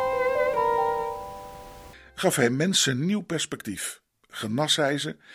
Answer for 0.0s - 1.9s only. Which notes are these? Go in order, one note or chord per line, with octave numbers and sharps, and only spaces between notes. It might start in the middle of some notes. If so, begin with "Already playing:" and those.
Already playing: C5 G5 B5
B4
D5
A#4 B5
G5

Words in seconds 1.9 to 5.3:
gaf hij mensen nieuw perspectief, genas hij ze,